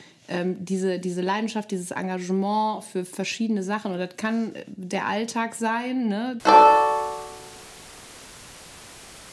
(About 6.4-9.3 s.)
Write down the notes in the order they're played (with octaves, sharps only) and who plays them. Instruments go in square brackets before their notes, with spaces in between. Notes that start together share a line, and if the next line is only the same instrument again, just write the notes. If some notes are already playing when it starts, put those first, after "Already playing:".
[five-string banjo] F#4 A4 D5